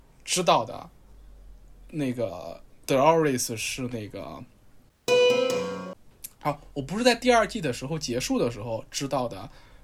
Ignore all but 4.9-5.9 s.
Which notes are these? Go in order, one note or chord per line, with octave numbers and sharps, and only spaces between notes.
B4
C4
F#2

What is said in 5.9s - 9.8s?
好，我不是在第二季的时候结束的时候知道的，